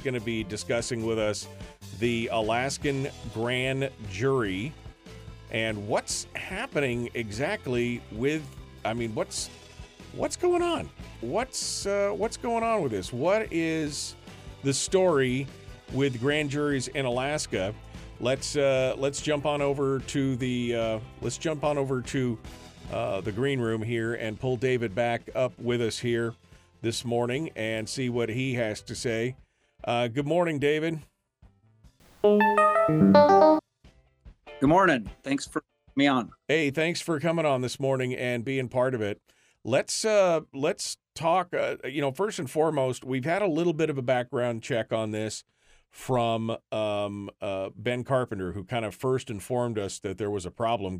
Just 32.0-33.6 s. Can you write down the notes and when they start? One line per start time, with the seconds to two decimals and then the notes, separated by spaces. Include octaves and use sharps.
32.24 G#3
32.40 A5
32.57 D#5
32.75 E5
32.89 D#3
33.01 G2
33.15 D4
33.29 G4
33.41 D#4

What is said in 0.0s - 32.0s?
going to be discussing with us the Alaskan grand jury and what's happening exactly with I mean what's what's going on? What's uh, what's going on with this? What is the story with grand juries in Alaska? Let's uh, let's jump on over to the uh, let's jump on over to uh, the green room here and pull David back up with us here this morning and see what he has to say. Uh, good morning, David.